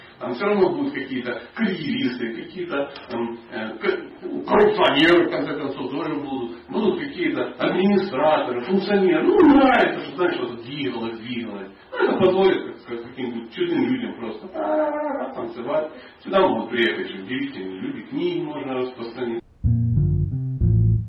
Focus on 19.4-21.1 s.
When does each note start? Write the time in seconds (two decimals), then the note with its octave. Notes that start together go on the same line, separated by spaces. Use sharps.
19.64 F2 A#2 A#3
19.94 G#1 F#2 D3 F3
20.32 C3
20.61 A1 E2 A2 F3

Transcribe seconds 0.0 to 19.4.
Там все равно будут какие-то карьеристы, какие-то там, э, коррупционеры, в конце концов, тоже будут. Будут какие-то администраторы, функционеры. Ну, нравится, что, знаешь, что-то двигалось, двигалось. Ну, это позволит как, каким-нибудь чудным людям просто танцевать. Сюда могут приехать еще удивительные люди, книги можно распространять.